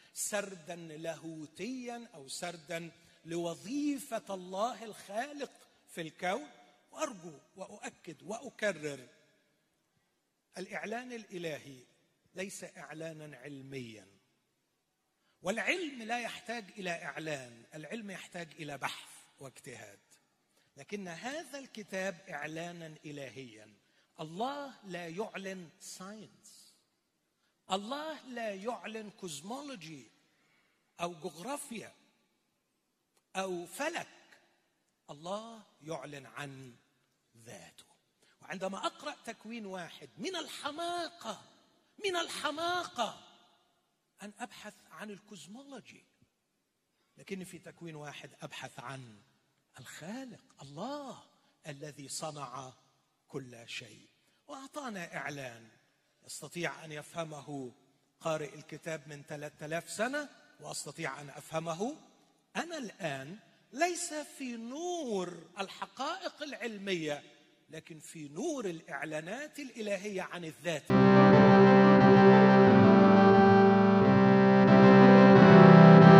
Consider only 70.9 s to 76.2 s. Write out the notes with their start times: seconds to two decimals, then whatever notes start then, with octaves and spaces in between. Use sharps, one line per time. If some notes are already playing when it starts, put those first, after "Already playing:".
Already playing: C3 G3
71.16 D4
71.33 C3 G3 A4
71.51 G4
71.67 C4
71.84 D4
72.00 C3 G3 G4
72.17 G4
72.33 A4
72.50 G4
72.67 A2 G3 F#4
72.84 E4
73.01 D4
73.17 G4
73.33 A2 G3
74.01 C3 G3
74.67 C3 G3 E4
74.84 C4
75.01 B3
75.18 C4
75.35 C3 E3 G3 F#4
76.01 C3 E3 G3 G4